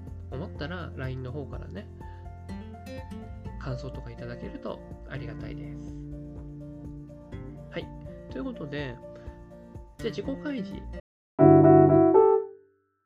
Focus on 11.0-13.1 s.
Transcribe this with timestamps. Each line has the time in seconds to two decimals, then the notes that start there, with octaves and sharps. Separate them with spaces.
11.39 G1 G2 D3 E4 F#4
11.64 E4 F#4
11.89 E4 F#4
12.14 G4 A4